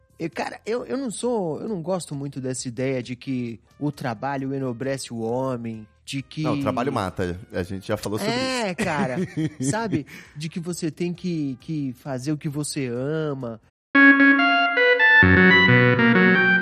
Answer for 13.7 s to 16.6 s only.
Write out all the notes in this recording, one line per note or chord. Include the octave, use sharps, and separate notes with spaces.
C#4
C#4
F5
B4
A5
F#2
F#3
B5
B2
A#3
F#3
G5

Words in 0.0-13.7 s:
eu, cara, eu, eu não sou, eu não gosto muito dessa ideia de que o trabalho enobrece o homem, de que. Não, o trabalho mata. A gente já falou sobre isso. É, cara, sabe? De que você tem que, que fazer o que você ama.